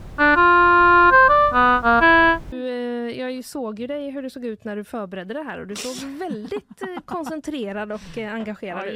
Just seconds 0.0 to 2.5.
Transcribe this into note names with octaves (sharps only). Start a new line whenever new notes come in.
D4
F4
C5
D5
B3
A#3
E4